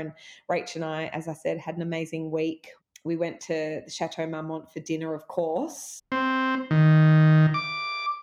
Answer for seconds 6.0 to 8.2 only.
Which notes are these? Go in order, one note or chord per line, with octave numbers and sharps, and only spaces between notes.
C4
D#3
D6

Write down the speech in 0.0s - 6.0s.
And Rach and I, as I said, had an amazing week we went to the Chateau Marmont for dinner, of course.